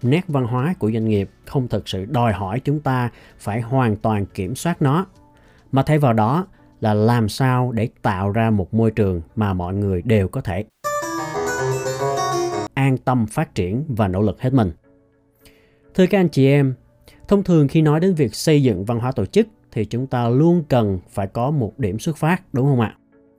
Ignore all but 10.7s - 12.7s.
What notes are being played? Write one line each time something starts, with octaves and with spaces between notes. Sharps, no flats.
D5
E4
D#3
E2
B4
C3
E5
C4
C#3
F#4
F4
G#2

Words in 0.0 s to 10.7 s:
nét văn hóa của doanh nghiệp không thực sự đòi hỏi chúng ta phải hoàn toàn kiểm soát nó mà thay vào đó là làm sao để tạo ra một môi trường mà mọi người đều có thể